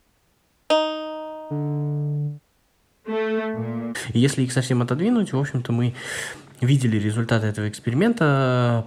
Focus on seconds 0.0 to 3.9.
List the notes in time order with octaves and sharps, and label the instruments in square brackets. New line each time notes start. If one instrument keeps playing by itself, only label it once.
[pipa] D#4
[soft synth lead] D3
[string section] A3
A#2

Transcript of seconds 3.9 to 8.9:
И если их совсем отодвинуть, в общем-то, мы видели результаты этого эксперимента,